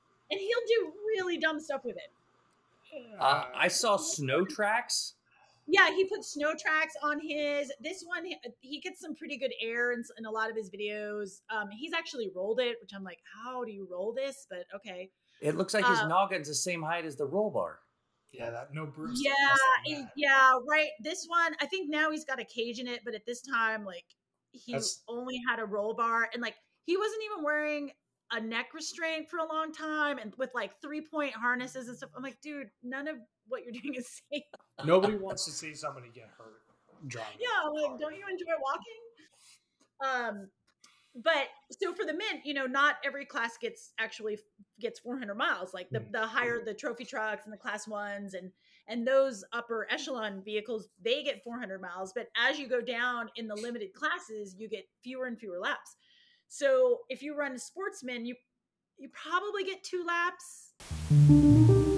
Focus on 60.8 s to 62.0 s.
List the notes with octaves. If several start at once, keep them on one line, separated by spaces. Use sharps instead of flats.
D#2
D3
C2 D4
D4
A#2
D#4
C2 G4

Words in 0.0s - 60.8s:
and he'll do really dumb stuff with it. Uh, I saw snow tracks yeah, he put snow tracks on his. This one, he, he gets some pretty good air in, in a lot of his videos. Um, he's actually rolled it, which I'm like, how do you roll this? But okay. It looks like his Um, noggin's the same height as the roll bar. Yeah, that no Bruce. Yeah, that's not it- bad. yeah, right. This one, I think now he's got a cage in it, but at this time, like he That's- only had a roll bar, and like he wasn't even wearing a neck restraint for a long time, and with like three point harnesses and stuff. I'm like, dude, none of what you're doing is safe. Nobody wants to see somebody get hurt driving. yeah, like, don't you enjoy walking? Um, but so for the mint, you know, not every class gets actually gets 400 miles. Like the Mhm. the higher the trophy trucks and the class ones and and those upper echelon vehicles, they get 400 miles. But as you go down in the limited classes, you get fewer and fewer laps. So if you run sportsman, you you probably get two laps.